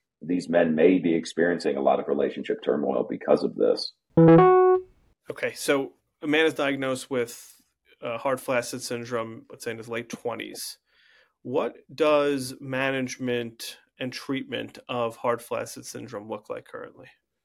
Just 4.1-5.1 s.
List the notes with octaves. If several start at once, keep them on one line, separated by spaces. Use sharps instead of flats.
E3
E3
F#4